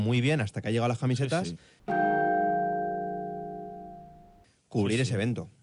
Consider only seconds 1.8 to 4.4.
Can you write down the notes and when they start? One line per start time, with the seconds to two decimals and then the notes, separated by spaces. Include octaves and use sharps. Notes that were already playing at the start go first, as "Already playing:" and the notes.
1.88 D#3 F#3 G#3 F5 G5 G6